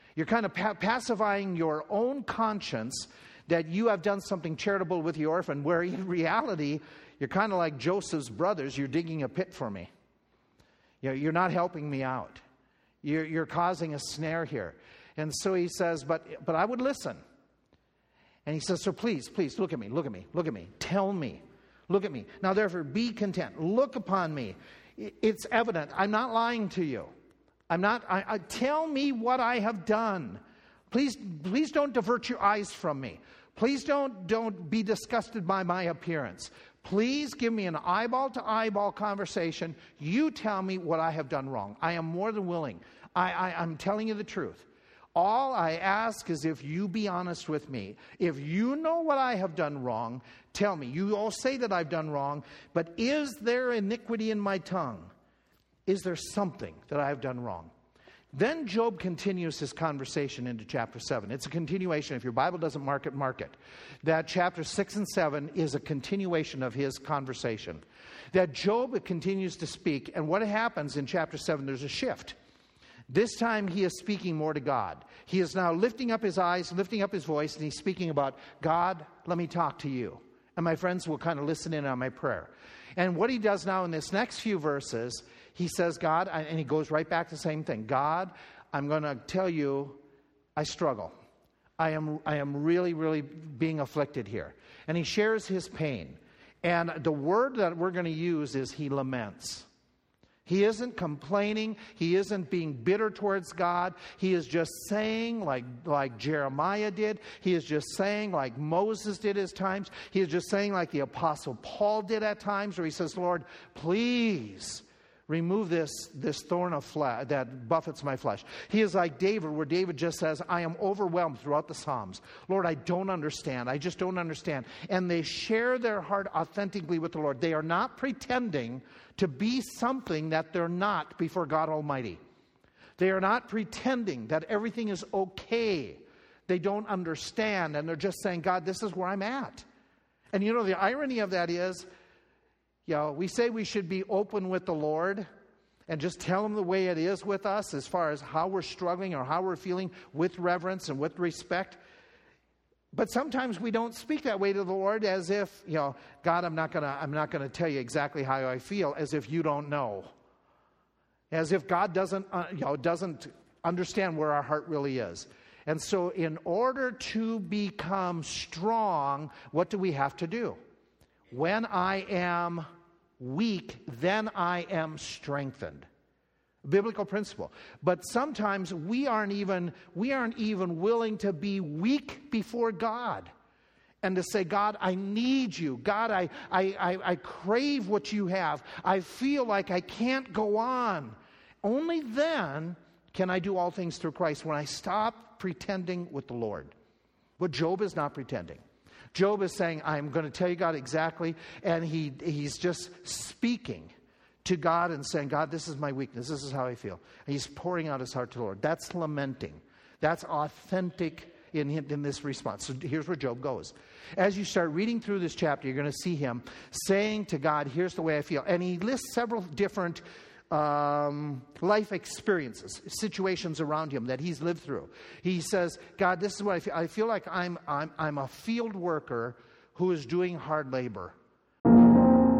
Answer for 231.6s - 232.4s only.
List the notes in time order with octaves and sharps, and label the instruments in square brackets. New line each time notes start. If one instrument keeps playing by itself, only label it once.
[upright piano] E2 C3 F3 G#3 [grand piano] A#3
[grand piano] C4